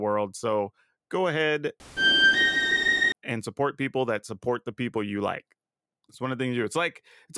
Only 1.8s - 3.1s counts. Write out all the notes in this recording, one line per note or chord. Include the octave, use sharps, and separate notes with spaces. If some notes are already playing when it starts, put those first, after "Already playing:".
G6
A#6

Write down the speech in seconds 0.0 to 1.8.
world. So go ahead